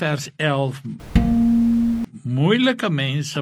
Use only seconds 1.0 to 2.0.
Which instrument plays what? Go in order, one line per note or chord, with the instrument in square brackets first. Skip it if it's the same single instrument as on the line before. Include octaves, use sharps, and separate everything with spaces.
[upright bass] A#3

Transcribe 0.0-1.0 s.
vers 11: